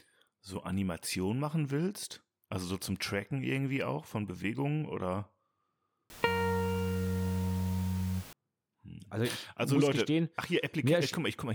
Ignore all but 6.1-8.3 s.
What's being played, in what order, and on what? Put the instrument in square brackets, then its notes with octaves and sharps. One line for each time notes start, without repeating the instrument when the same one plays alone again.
[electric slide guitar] F#2 A#4